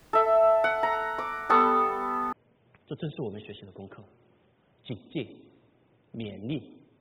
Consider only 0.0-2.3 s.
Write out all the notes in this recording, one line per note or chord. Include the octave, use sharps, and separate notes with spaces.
A4 E5
F#5
A#5
D6
G3 B3 A4 C#6